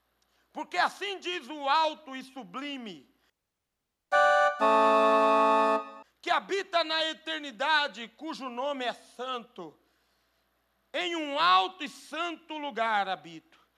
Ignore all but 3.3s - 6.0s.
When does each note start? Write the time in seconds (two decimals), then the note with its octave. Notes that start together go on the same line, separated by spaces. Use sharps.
4.12 D5 F#5 G5
4.61 A3 C#4 A5 D#6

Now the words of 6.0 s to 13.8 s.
que habita na eternidade, cujo nome é santo, em um alto e santo lugar habito,